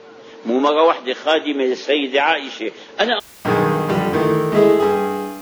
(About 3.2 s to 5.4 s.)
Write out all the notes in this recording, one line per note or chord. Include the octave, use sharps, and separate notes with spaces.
B1 G2 D#3 G#4 G#5
F2 D3 G3 G4
D#3 E3 A3
G#3 A3 E4 G#4
G2 G#4